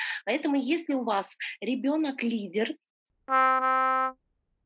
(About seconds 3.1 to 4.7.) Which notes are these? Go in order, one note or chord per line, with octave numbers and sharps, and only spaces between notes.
C4
C4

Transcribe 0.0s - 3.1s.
Поэтому, если у вас ребенок лидер,